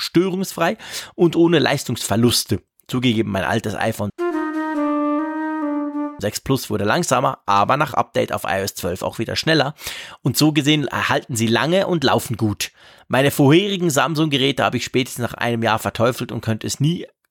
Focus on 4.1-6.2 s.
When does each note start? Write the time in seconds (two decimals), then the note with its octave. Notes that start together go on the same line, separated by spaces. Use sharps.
4.19 F4
4.32 D#4
4.53 D#4
4.76 D4
5.19 D#4
5.62 D4
5.93 D4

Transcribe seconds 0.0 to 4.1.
störungsfrei und ohne Leistungsverluste. Zugegeben, mein altes iPhone